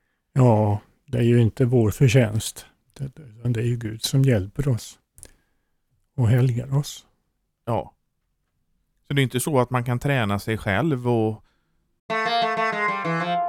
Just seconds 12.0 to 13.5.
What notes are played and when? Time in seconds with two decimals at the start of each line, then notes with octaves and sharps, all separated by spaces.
12.10 A3
12.26 A#3
12.42 A3
12.57 A3
12.72 G#3
12.88 G3
13.05 E3
13.20 F3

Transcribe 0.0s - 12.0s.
Ja, det är ju inte vår förtjänst. Det är ju Gud som hjälper oss och helgar oss. Ja. Så det är inte så att man kan träna sig själv och,